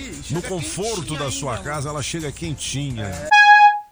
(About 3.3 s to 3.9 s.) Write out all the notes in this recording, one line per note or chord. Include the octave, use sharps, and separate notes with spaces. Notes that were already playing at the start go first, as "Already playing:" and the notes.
G#5